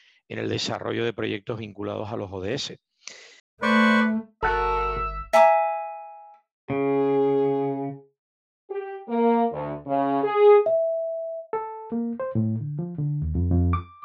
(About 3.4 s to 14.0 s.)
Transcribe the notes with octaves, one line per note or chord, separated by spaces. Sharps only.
A3 B4 C5 D5 C#6
G1 F#4 A4 A#4 E5 F#5
E5 G#5 A#5 D6
C#3 G#4
G4
A#3
D2
C#3
G#4
E5
A4
A#3
C5
A2
D3
F3
D3
D#2
F2
F2
D6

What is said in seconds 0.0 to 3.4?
en el desarrollo de proyectos vinculados a los ODS.